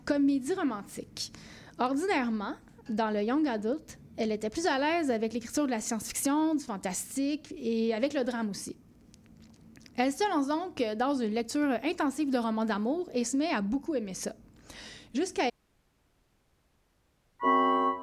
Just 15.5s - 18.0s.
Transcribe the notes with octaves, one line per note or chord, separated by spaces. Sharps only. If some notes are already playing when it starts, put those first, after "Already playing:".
F#2 C4 B5 C#6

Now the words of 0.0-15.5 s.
comédie romantique. Ordinairement, dans le young adult, elle était plus à l'aise avec l'écriture de la science-fiction, du fantastique et avec le drame aussi. Elle se lance donc dans une lecture intensive de romans d'amour et se met à beaucoup aimer ça. Jusqu'à